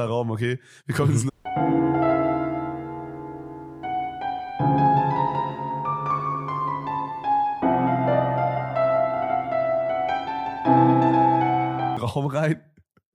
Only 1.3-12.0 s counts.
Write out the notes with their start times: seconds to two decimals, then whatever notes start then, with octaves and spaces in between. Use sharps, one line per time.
1.45 F#5
1.56 D#2 C#3 E3 F5
1.94 F5
2.02 E5
2.09 F5
3.83 F#5
4.21 G5
4.59 D2 C#3 F3 G#5
4.78 G#5
4.97 A5
5.11 B5
5.16 A#5
5.35 A#5
5.85 D6
6.06 D6
6.10 C#6
6.48 C6
6.67 B5
6.87 A5
7.24 G#5
7.62 C2 C3 F3 F#5
7.87 F5
8.07 D5
8.13 D#5
8.38 F5
8.57 F5
8.76 E5
8.95 F5
9.14 F5
9.22 F#5
9.30 F5
9.52 E5
9.89 F#5
10.09 G5
10.27 A5
10.46 A5
10.65 C2 C3 E3 G#5
10.77 A5
10.89 G#5
11.02 A5
11.14 G#5
11.41 F#5
11.79 G5